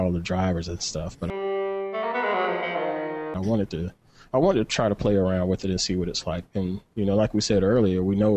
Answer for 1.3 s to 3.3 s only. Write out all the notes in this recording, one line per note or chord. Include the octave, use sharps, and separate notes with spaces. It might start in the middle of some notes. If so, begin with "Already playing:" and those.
Already playing: G3
A3
A#3
B3
G#3
F#3
F3
F3
D#3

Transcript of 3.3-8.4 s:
I wanted to. I wanted to try to play around with it and see what it's like. And you know, like we said earlier, we know